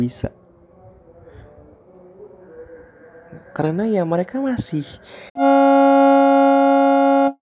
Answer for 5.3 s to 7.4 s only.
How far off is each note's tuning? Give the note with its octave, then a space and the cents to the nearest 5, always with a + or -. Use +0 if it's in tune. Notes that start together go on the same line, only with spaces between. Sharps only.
C#4 -10 F5 +25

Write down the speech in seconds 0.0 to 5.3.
bisa. Karena ya mereka masih